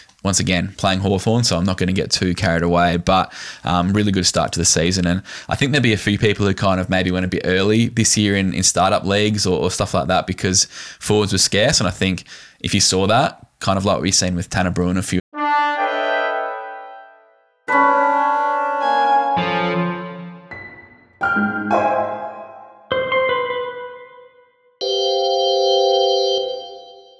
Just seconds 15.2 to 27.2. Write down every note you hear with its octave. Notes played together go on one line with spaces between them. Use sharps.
D4
A4 B4 C#5 D#5 E5 G5
C#4 D4 B4
A#3 G#5
F3 A4
B6
G5 F6 G6
G#2
C5 D#5 E5 G5 G#5
C5
C6
B4
B4
G4 B4 C5 F5 G5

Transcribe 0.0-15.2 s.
once again, playing Hawthorn, so I'm not going to get too carried away, but um, really good start to the season. And I think there'll be a few people who kind of maybe went a bit early this year in, in startup leagues or, or stuff like that because forwards were scarce. And I think if you saw that, kind of like we've seen with Tanner Bruhn and a few